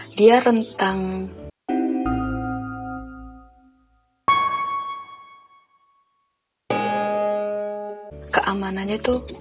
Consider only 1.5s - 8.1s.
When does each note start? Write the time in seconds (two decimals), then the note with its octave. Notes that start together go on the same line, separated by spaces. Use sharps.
1.69 C4 D#4 E4 G4 F#5
2.06 A1 C4 F#5 D#6 F6
4.28 C#6
6.70 G#3